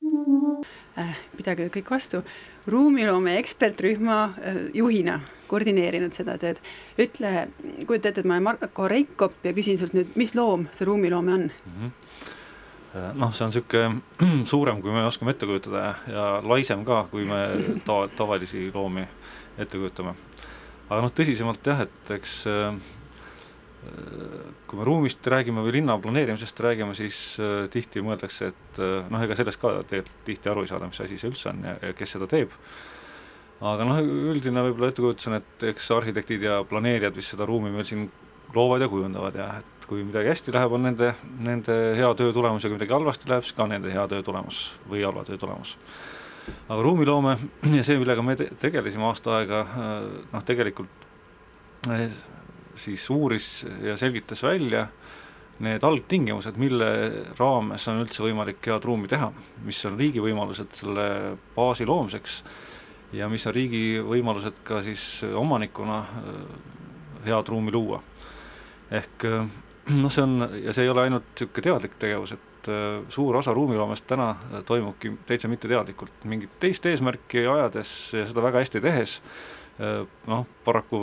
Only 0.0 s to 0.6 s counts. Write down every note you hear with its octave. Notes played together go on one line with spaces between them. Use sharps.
D#4
D4
C#4
D4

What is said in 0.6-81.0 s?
äh,, pidage nüüd kõik vastu, ruumiloome ekspertrühma äh, juhina, koordineerinud seda tööd. ütle, kujuta ette, et ma olen Marko Reikop ja küsin sult nüüd, mis loom see ruumiloome on mm? -hmm noh, see on niisugune suurem, kui me oskame ette kujutada ja, laisem ka, kui me tava, tavalisi loomi ette kujutame. aga noh, tõsisemalt jah, et eks äh, kui me ruumist räägime või linna planeerimisest räägime, siis äh, tihti mõeldakse, et äh, noh, ega sellest ka tegelikult tihti aru ei saada, mis asi see üldse on ja, ja kes seda teeb. aga noh, üldine võib-olla ettekujutus on, et eks arhitektid ja planeerijad, mis seda ruumi meil siin loovad ja kujundavad ja et kui midagi hästi läheb, on nende, nende hea töö tulemus ja kui midagi halvasti läheb, siis ka nende hea töö tulemus või halva töö tulemus aga ruumiloome ja see, millega me te tegelesime aasta aega, äh, noh tegelikult siis uuris ja selgitas välja need algtingimused, mille raames on üldse võimalik head ruumi teha, mis on riigi võimalused selle baasi loomiseks ja mis on riigi võimalused ka siis omanikuna äh, head ruumi luua. ehk äh, noh, see on, ja see ei ole ainult niisugune teadlik tegevus, et äh, suur osa ruumiloomest täna toimubki täitsa mitteteadlikult, mingit teist eesmärki ajades ja seda väga hästi tehes, noh, paraku